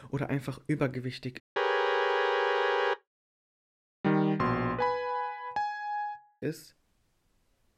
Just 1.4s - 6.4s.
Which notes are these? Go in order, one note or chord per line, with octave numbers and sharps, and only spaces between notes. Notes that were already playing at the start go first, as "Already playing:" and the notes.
G4 G#4 A#4 B4 C#5
D#3 G3
A#1 B2 C6
B4 G#5 B5
G#5